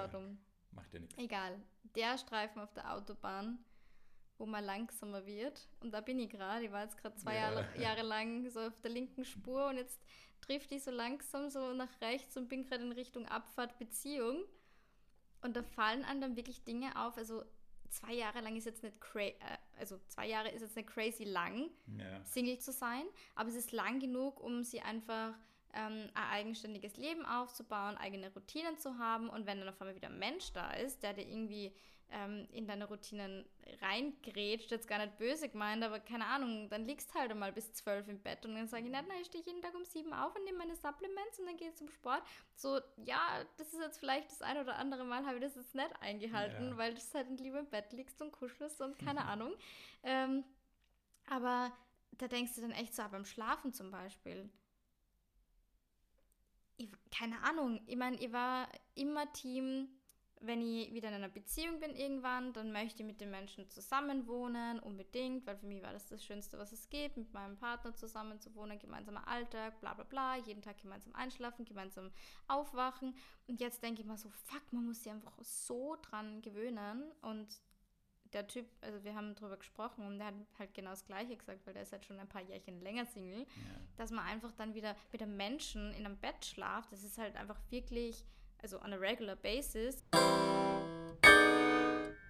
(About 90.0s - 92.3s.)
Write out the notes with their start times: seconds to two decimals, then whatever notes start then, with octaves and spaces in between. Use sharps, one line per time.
90.13 E3 G3 C4 C5
91.24 D3 B3 D#4 G#4 D5 G6 A6 C#7